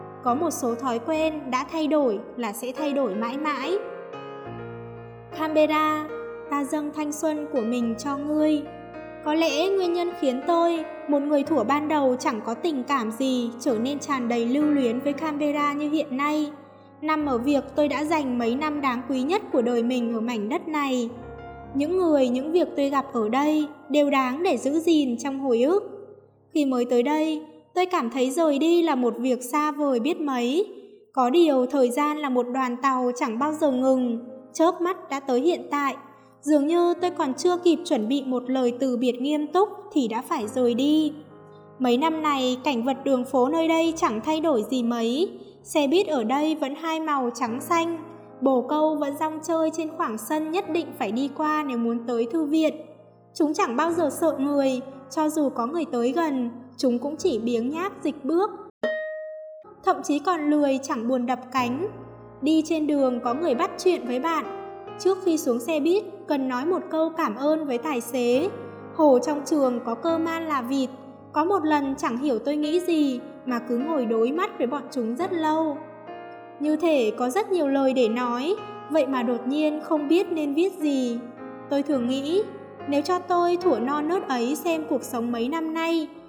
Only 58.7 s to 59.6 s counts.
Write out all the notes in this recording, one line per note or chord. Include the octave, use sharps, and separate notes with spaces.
D#5